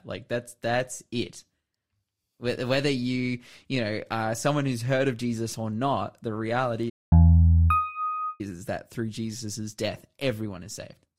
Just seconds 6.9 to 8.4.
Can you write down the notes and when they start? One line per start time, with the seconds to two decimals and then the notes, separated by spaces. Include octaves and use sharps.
7.12 E2
7.70 D#6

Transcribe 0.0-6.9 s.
Like that's that's it. Wh- Whether you, you know, uh, someone who's heard of Jesus or not, the reality